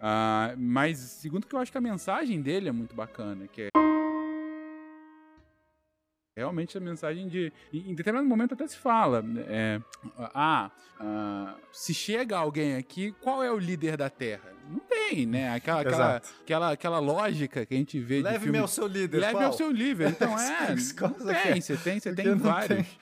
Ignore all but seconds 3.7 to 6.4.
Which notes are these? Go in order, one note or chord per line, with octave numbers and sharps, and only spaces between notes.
D#4 C6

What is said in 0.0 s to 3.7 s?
Uh, mas segundo que eu acho que a mensagem dele é muito bacana, que é